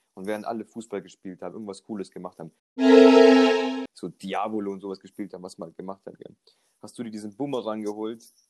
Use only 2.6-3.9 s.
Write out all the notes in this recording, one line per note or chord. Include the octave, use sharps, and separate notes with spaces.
C4 A4 A#4 E5 G#5 A#5